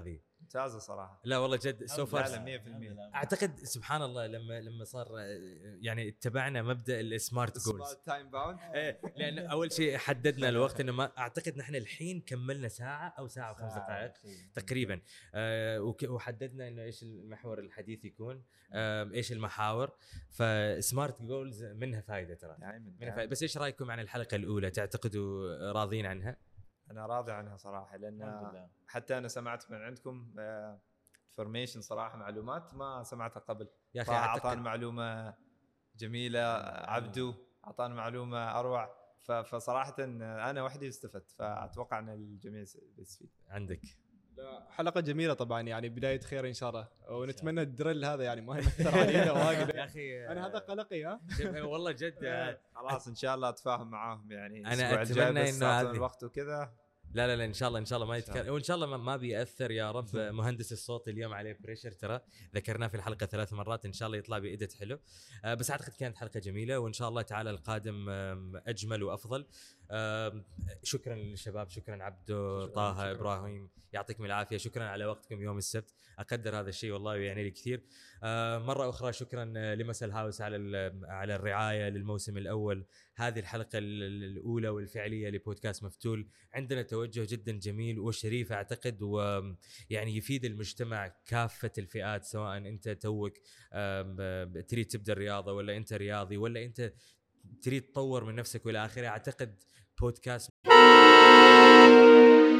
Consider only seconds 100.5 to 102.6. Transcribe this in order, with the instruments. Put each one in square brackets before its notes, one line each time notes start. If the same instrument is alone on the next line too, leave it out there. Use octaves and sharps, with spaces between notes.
[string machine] B3 D#4 [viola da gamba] F#4 C5 [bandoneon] A4 A#5 B5 [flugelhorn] A#4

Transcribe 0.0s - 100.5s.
هذه؟ ممتازة صراحة. لا والله جد so لا، لا، far 100%. أعتقد سبحان الله لما لما صار يعني اتبعنا مبدأ ال SMART goals time-bound إيه لأن أول شيء حددنا الوقت إنه ما أعتقد نحن الحين كملنا ساعة أو ساعة وخمس دقائق تقريبا. آه وحددنا إنه إيش المحور الحديث يكون آه إيش المحاور. ف SMART goals منها فائده ترى. دائما منها فائده بس إيش رأيكم عن الحلقة الأولى؟ تعتقدوا راضين عنها؟ أنا راضي عنها صراحة لأن حتى أنا سمعت من عندكم انفورميشن صراحة معلومات ما سمعتها قبل. يا أخي اعطانا معلومة جميلة عبدو اعطانا معلومة أروع. فصراحة أنا وحدي استفدت فأتوقع إن الجميع بيستفيد. عندك. لا، حلقة جميلة طبعا يعني بداية خير إن شاء الله. ونتمنى الدرل هذا يعني ما يأثر علينا واجد. يا أخي أنا هذا قلقي ها؟ شوف، والله جد آه، خلاص إن شاء الله أتفاهم معاهم يعني. إنه أعطون هذه- الوقت وكذا. لا لا لا إن شاء الله إن شاء الله ما يتكلم. وإن شاء الله ما- ما بيأثر يا رب مهندس الصوت اليوم عليه بريشر ترى. ذكرناه في الحلقة ثلاث مرات إن شاء الله يطلع بايدت حلو. آه، بس أعتقد كانت حلقة جميلة وإن شاء الله تعالى القادم أجمل وأفضل. شكرا للشباب شكرا عبدو طه شكراً. إبراهيم يعطيكم العافية شكرا على وقتكم يوم السبت. أقدر هذا الشيء والله ويعني لي كثير. مرة أخرى شكرا لمسل هاوس على على الرعاية للموسم الأول. هذه الحلقة ال- ال- الأولى والفعلية لبودكاست مفتول. عندنا توجه جدا جميل وشريف أعتقد ويعني يفيد المجتمع كافة الفئات سواء أنت توك تريد تبدأ الرياضة ولا أنت رياضي ولا أنت تريد تطور من نفسك والى آخره. أعتقد بودكاست